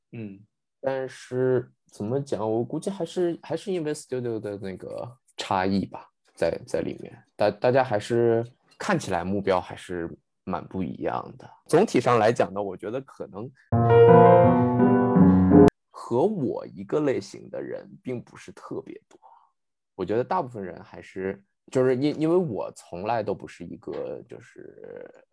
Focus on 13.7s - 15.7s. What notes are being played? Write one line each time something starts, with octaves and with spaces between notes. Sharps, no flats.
A#2
A#4
F3 A#3 B4
C5
B2
G3 B3
F#2
D3 F3 G#3 B3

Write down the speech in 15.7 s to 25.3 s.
和我一个类型的人并不是特别多，我觉得大部分人还是。就是因因为我从来都不是一个就是